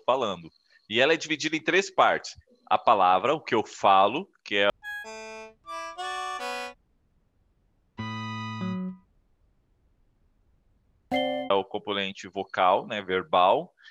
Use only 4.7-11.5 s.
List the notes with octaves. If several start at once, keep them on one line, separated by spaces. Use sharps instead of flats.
G#5
A3
E4 D6
F#4 D5
B3 C#4
A2 B5 D#6
F#3
C4 D5 F#5 C7 G7